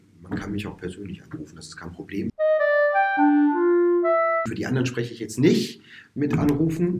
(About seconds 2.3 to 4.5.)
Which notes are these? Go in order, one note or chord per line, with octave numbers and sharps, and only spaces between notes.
D#5
D5
G5
D4
F4
E5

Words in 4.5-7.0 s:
Für die anderen spreche ich jetzt nicht mit anrufen.